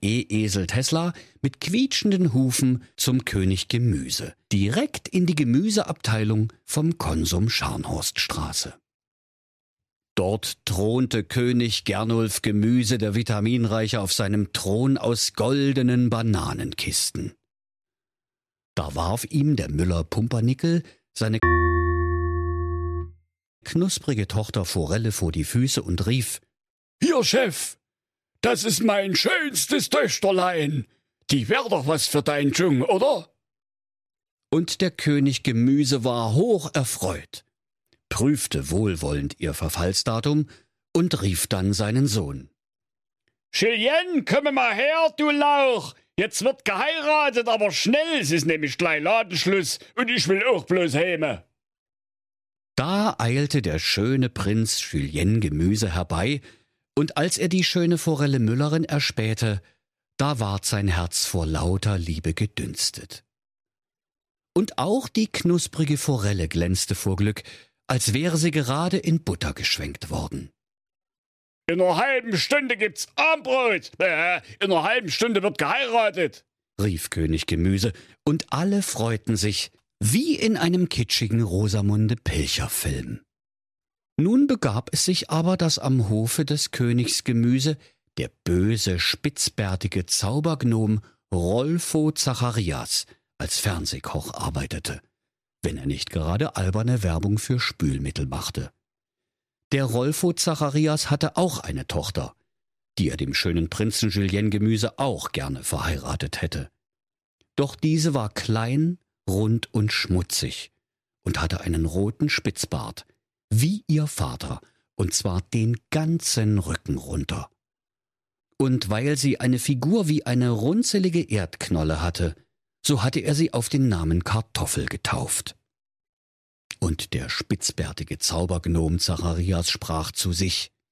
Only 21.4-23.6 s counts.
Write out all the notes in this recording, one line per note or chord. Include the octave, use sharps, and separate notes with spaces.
E2 F4 C#6 A6 A#6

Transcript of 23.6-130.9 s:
knusprige Tochter Forelle vor die Füße und rief Hier, Chef, das ist mein schönstes Töchterlein. Die wär doch was für dein Dschung, oder? Und der König Gemüse war hoch erfreut, prüfte wohlwollend ihr Verfallsdatum und rief dann seinen Sohn. Chilien, komme mal her, du Lauch! Jetzt wird geheiratet, aber schnell, es ist nämlich gleich Ladenschluss und ich will auch bloß heime. Da eilte der schöne Prinz Julien Gemüse herbei, und als er die schöne Forelle Müllerin erspähte, da ward sein Herz vor lauter Liebe gedünstet. Und auch die knusprige Forelle glänzte vor Glück, als wäre sie gerade in Butter geschwenkt worden. In einer halben Stunde gibt's Armbrot. Äh, in einer halben Stunde wird geheiratet, rief König Gemüse, und alle freuten sich, wie in einem kitschigen Rosamunde Pilcher-Film. Nun begab es sich aber, dass am Hofe des Königs Gemüse der böse, spitzbärtige Zaubergnom Rolfo Zacharias als Fernsehkoch arbeitete, wenn er nicht gerade alberne Werbung für Spülmittel machte. Der Rolfo Zacharias hatte auch eine Tochter, die er dem schönen Prinzen Julien Gemüse auch gerne verheiratet hätte. Doch diese war klein, rund und schmutzig und hatte einen roten Spitzbart, wie ihr Vater, und zwar den ganzen Rücken runter. Und weil sie eine Figur wie eine runzelige Erdknolle hatte, so hatte er sie auf den Namen Kartoffel getauft. Und der spitzbärtige Zaubergnom Zacharias sprach zu sich,